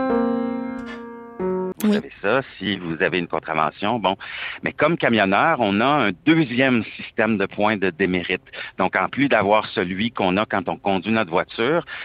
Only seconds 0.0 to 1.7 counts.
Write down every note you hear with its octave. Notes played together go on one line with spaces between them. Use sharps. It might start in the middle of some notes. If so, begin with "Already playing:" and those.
Already playing: C4
A#3
F#3